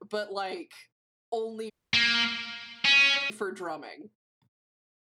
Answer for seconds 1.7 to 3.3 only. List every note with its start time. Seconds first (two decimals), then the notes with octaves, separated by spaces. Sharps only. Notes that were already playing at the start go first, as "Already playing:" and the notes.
1.94 A#3
2.85 C#4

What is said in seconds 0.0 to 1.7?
but like only